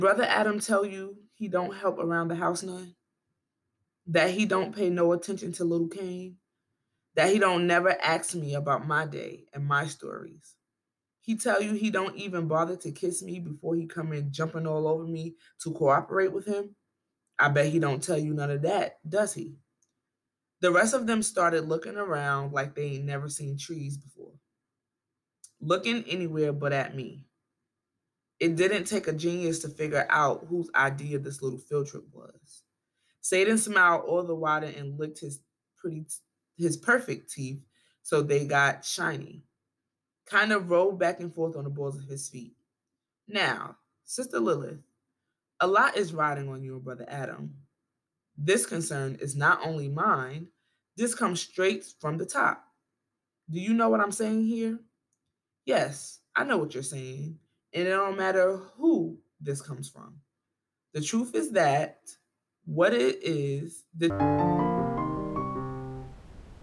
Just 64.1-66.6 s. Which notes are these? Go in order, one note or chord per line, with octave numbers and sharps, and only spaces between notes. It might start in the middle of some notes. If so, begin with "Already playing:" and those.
Already playing: G2
D3 G#5
F3 A5
A#3 B5
C3
D#3 C6
G3
C3 C#6
C3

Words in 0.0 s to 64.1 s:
Brother Adam tell you he don't help around the house none? that he don't pay no attention to little Cain, that he don't never ask me about my day and my stories. He tell you he don't even bother to kiss me before he come in jumping all over me to cooperate with him. I bet he don't tell you none of that, does he? The rest of them started looking around like they ain't never seen trees before. Looking anywhere but at me. It didn't take a genius to figure out whose idea this little field trip was. Satan smiled all the wider and licked his pretty his perfect teeth so they got shiny. Kind of rolled back and forth on the balls of his feet. Now, Sister Lilith, A lot is riding on you, brother Adam. This concern is not only mine, this comes straight from the top. Do you know what I'm saying here? Yes, I know what you're saying, and it don't matter who this comes from. The truth is that what it is, the